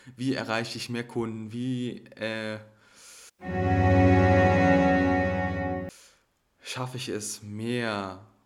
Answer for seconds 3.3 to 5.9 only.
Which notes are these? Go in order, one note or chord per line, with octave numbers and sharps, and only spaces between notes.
E2 G2 F#3 C#4 F#4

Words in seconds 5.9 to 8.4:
schaffe ich es, mehr